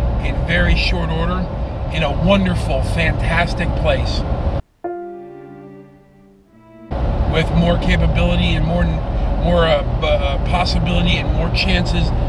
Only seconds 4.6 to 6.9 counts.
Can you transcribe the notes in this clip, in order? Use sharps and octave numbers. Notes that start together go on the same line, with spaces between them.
C#3 G3 D4 F4 G4
A#2 A3 E4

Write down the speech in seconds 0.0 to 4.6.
in very short order in a wonderful, fantastic place